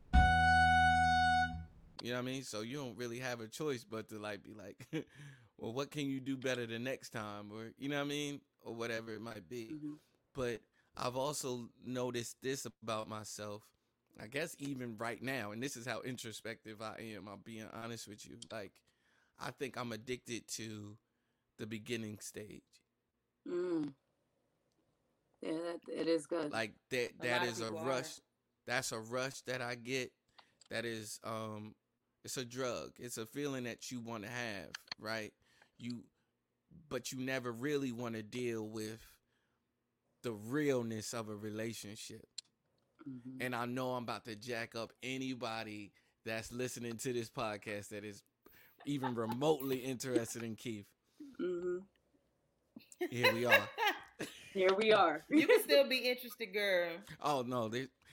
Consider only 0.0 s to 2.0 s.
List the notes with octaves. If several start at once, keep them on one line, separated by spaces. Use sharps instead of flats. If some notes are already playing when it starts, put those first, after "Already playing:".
E2 F#5